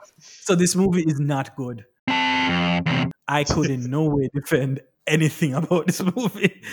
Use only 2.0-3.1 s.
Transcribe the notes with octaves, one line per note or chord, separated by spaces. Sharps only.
C4 A5
F2
E2 C3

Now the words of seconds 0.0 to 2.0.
So this movie is not good.